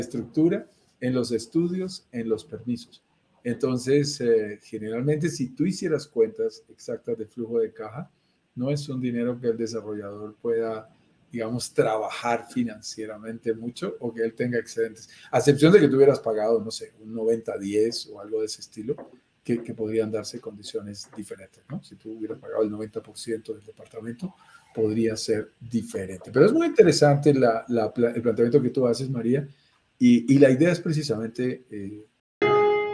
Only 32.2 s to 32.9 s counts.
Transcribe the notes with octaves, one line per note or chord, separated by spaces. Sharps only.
G#4